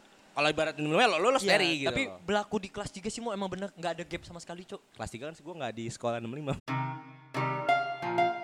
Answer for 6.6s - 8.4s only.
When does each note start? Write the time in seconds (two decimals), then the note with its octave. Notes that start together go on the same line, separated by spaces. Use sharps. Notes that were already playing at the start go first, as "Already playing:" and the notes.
6.68 C3 D#3
7.34 C3 D#3 G3
7.69 F5
8.02 A#2 F3
8.18 F5